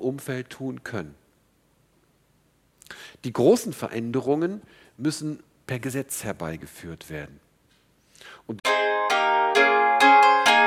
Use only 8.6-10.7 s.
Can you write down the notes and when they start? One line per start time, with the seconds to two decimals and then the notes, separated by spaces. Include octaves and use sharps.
8.65 C4 D#4 G#4 C5
9.10 A#3 D#4 G4 A#4
9.55 A#3 C#4 F4 G#4
10.00 C#4 G#4 C5
10.23 C5
10.46 A#3 D#4 G#4 G#5